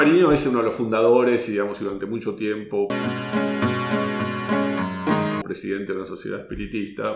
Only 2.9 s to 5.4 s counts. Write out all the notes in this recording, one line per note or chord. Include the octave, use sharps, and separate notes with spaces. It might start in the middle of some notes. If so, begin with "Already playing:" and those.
Already playing: B2 G#3 C#4
B2
G#3 C#4
B2
G#3 C#4
B2
G#3 C#4
F#2
D#3 G#3 D#4